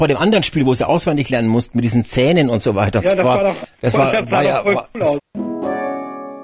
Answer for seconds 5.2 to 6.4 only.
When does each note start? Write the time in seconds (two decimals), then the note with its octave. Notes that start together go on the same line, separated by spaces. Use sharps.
5.35 G#3 B3 E4
5.62 C#4 F#4 C#5 D5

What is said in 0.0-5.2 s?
bei dem anderen Spiel, wo sie auswendig lernen mussten, mit diesen Zähnen und so weiter. Ja, das, war, doch, das war, das war, war ja, war,